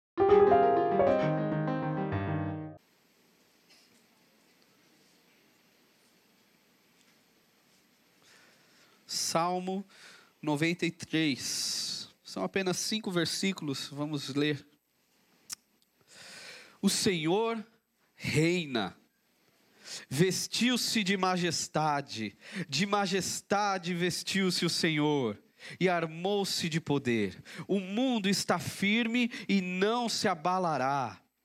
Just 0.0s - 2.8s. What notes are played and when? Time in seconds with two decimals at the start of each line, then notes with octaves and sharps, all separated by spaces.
0.17 F4 G4
0.29 G#4
0.32 G3
0.40 G#4
0.47 C4 F5
0.63 A#4
0.77 F4
0.92 G3
0.99 C#5
1.07 C4 D#5
1.23 D#3
1.37 G#3
1.52 D#3
1.67 C4
1.82 D#3
1.97 G3
2.12 G2
2.27 D#3